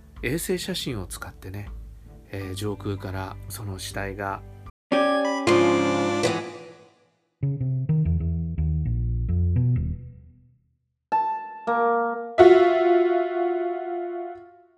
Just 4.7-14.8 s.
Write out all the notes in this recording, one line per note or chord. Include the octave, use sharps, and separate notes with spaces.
C#4 G4 D5 G#6
B5
G#2 C#3 F3 C#4 D4 F4 D6
E3 G#3 B3
C#3
C3
D#3
E2
E2
D#2
A#1
F2
B2
D#1
A5
A#3
F4 F#4 E5